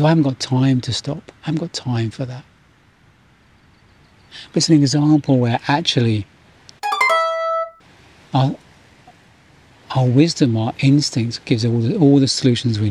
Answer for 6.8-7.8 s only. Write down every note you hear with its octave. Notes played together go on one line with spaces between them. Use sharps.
G#5
D6
C6
E5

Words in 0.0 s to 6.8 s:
oh, I haven't got time to stop. I haven't got time for that. But it's an example where actually